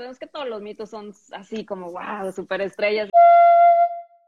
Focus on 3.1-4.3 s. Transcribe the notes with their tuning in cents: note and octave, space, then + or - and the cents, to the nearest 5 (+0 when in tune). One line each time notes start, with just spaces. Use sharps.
F5 -25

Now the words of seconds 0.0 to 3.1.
Bueno, es que todos los mitos son así como, wow, superestrellas.